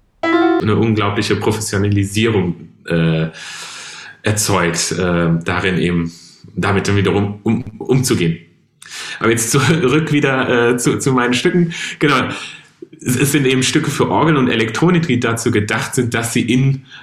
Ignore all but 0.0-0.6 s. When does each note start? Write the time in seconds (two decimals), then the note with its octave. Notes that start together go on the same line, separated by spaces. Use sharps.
0.23 E4
0.33 F4
0.41 F#4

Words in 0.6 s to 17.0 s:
eine unglaubliche Professionalisierung äh, erzeugt, äh, darin eben damit dann wiederum um, umzugehen. Aber jetzt zurück wieder äh, zu, zu meinen Stücken. Genau. Es, sind eben Stücke für Orgeln und Elektronik, die dazu gedacht sind, dass sie in